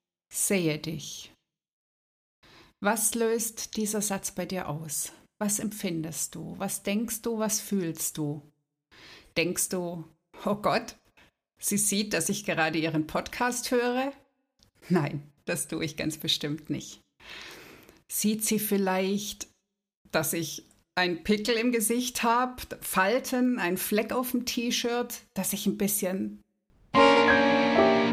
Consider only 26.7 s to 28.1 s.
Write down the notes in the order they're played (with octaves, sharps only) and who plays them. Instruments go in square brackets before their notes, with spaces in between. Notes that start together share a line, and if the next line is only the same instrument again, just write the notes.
[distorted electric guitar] A#3 D4 [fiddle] C#4 A#4 [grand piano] C6
[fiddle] C#4 [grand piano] G6 G#6
[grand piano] G4 E5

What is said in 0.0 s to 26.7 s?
sehe dich. Was löst dieser Satz bei dir aus? Was empfindest du? Was denkst du? Was fühlst du? Denkst du, oh Gott, sie sieht, dass ich gerade ihren Podcast höre? Nein, das tue ich ganz bestimmt nicht. Sieht sie vielleicht, dass ich ein Pickel im Gesicht habe, Falten, ein Fleck auf dem T-Shirt, dass ich ein bisschen